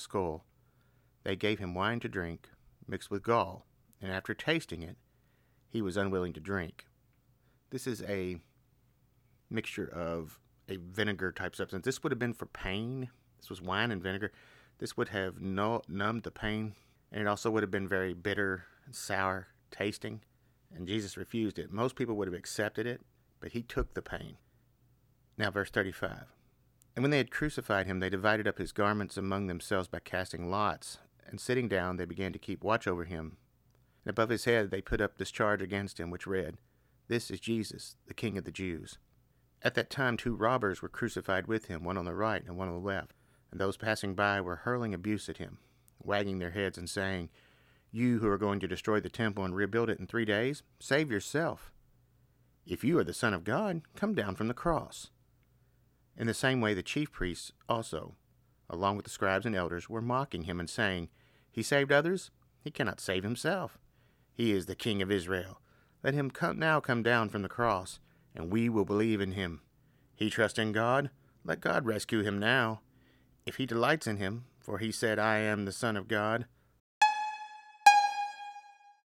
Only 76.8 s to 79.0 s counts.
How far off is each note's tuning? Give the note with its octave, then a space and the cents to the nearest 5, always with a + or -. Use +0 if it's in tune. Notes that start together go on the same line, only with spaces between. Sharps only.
G#5 +40
G#5 -25